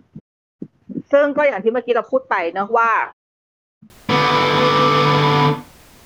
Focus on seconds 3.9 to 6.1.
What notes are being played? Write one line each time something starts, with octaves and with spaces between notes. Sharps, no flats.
D3 B3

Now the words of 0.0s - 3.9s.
ซึ่งก็อย่างที่เมื่อกี้เราพูดไปเนอะว่า